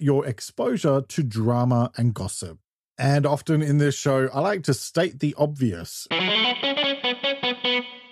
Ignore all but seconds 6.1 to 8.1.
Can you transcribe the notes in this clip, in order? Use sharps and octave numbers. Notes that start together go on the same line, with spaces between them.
E3
F#3
G#3
A3
B3
C#4
D4
C#4
B3
C#4
B3
B3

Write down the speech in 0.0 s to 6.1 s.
your exposure to drama and gossip. And often in this show, I like to state the obvious,